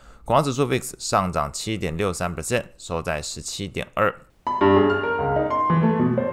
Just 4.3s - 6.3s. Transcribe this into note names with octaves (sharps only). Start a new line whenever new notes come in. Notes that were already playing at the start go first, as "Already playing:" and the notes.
B5
G2
G#4
F6
A#4
C#2
D#4
C6
E3
A3
B2
C5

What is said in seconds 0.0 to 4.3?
恐慌指数 VIX 上涨七点六三 percent，收在十七点二。